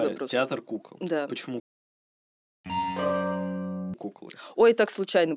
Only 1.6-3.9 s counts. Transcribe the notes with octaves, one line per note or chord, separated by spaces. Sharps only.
F#2 A#5
C5 D5